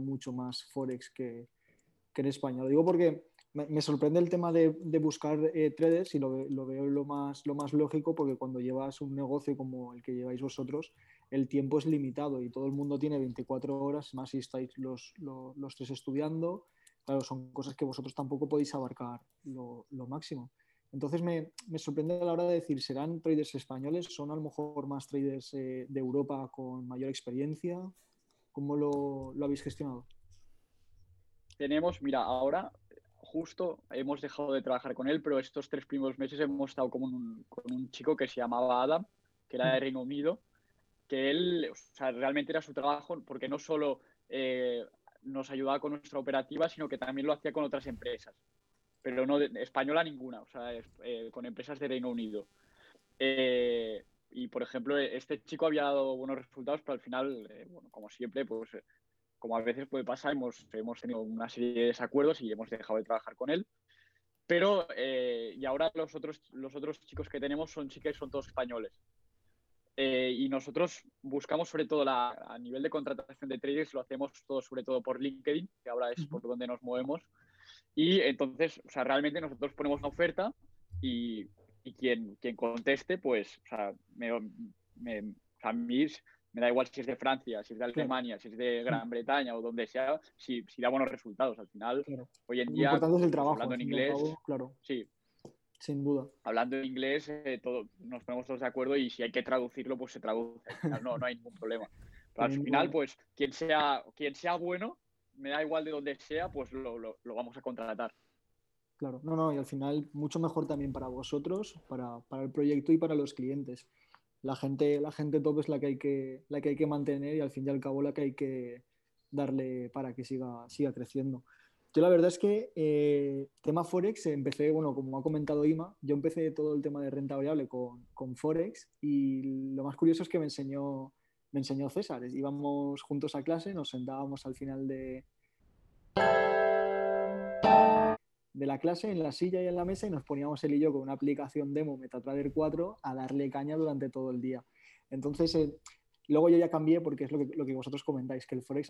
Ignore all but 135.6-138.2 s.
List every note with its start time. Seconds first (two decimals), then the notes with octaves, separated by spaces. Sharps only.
136.17 G3 A4 C5 E5 G#6
137.64 A3 D#4 D#5 G5 A5
137.96 G1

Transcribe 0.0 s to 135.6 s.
mucho más Forex que, que, en España? Lo digo porque me, sorprende el tema de, buscar eh, traders y lo, lo, veo lo más, lo más lógico porque cuando llevas un negocio como el que lleváis vosotros, el tiempo es limitado y todo el mundo tiene 24 horas, más si estáis los, los, tres estudiando. Claro, son cosas que vosotros tampoco podéis abarcar lo, lo máximo. Entonces me, me, sorprende a la hora de decir, ¿serán traders españoles? ¿Son a lo mejor más traders eh, de Europa con mayor experiencia? ¿Cómo lo, lo habéis gestionado? Tenemos, mira, ahora justo hemos dejado de trabajar con él, pero estos tres primeros meses hemos estado con un, con un chico que se llamaba Adam, que era de Reino Unido, que él, o sea, realmente era su trabajo porque no solo eh, nos ayudaba con nuestra operativa, sino que también lo hacía con otras empresas, pero no de, española ninguna, o sea, eh, con empresas de Reino Unido. Eh, y, por ejemplo, este chico había dado buenos resultados, pero al final, bueno, como siempre, pues como a veces puede pasar, hemos, hemos tenido una serie de desacuerdos y hemos dejado de trabajar con él. Pero, eh, y ahora los otros, los otros chicos que tenemos son chicas son todos españoles. Eh, y nosotros buscamos sobre todo la, a nivel de contratación de traders, lo hacemos todo sobre todo por LinkedIn, que ahora es por donde nos movemos. Y entonces, o sea, realmente nosotros ponemos una oferta y, y quien, quien conteste, pues, o sea, me, me, a mí me da igual si es de Francia, si es de Alemania, si es de Gran Bretaña o donde sea, si, si da buenos resultados. Al final, hoy en día, importante es el trabajo, hablando en inglés, claro. Sí. Sin duda. Hablando en inglés, eh, todo, nos ponemos todos de acuerdo y si hay que traducirlo, pues se traduce. no, no hay ningún problema. Pero al final, pues, quien sea, quien sea bueno, me da igual de donde sea, pues lo, lo, lo vamos a contratar. Claro, no, no, y al final mucho mejor también para vosotros, para, para el proyecto y para los clientes la gente, la gente top es la que, hay que, la que hay que mantener y al fin y al cabo la que hay que darle para que siga, siga creciendo. Yo la verdad es que eh, tema Forex, empecé, bueno, como ha comentado Ima, yo empecé todo el tema de renta variable con, con Forex y lo más curioso es que me enseñó, me enseñó César. Íbamos juntos a clase, nos sentábamos al final de,